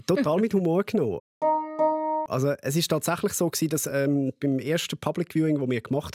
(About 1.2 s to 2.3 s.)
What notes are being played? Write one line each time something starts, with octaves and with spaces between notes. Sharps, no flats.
D#4
D#4